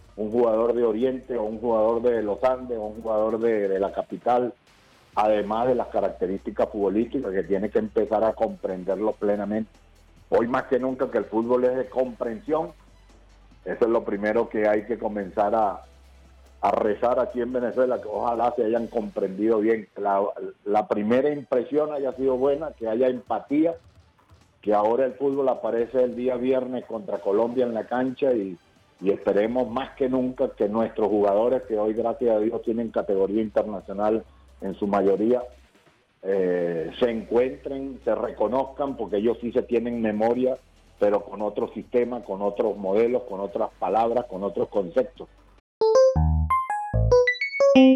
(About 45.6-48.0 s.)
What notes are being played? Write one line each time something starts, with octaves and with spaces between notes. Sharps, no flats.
A4
C5
D#2
C6
G#5
A1
B4
B6
C#7
C#5
C4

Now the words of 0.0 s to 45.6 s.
un jugador de Oriente o un jugador de los Andes o un jugador de, la capital, además de las características futbolísticas que tiene que empezar a comprenderlo plenamente. Hoy más que nunca que el fútbol es de comprensión, eso es lo primero que hay que comenzar a, a rezar aquí en Venezuela, que ojalá se hayan comprendido bien, la primera impresión haya sido buena, que haya empatía, que ahora el fútbol aparece el día viernes contra Colombia en la cancha y, y esperemos más que nunca que nuestros jugadores, que hoy gracias a Dios tienen categoría internacional en su mayoría, eh, se encuentren, se reconozcan, porque ellos sí se tienen memoria, pero con otro sistema, con otros modelos, con otras palabras, con otros conceptos.